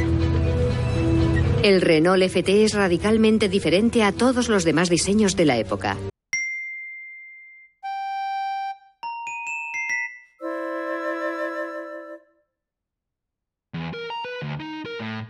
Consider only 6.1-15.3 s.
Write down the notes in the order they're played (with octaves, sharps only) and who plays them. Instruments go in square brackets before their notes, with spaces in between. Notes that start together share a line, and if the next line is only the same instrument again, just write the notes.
[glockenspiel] C7
[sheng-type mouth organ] G5
[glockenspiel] A#5
D#7
E7
C7
B6
[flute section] E4 C5 D5 E6
[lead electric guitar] E2
A#4
A#5
B4
D2
D#4
A#4
A2